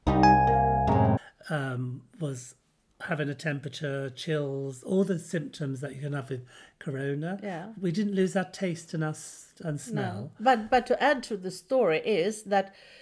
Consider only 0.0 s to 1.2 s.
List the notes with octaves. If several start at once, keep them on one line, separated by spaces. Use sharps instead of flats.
C2 G3 D#4
G#5
A#3
F#2 A2 C3 G#3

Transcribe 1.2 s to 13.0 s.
um, was having a temperature, chills, all the symptoms that you can have with corona. Yeah. We didn't lose our taste and our and smell. No. But but to add to the story is that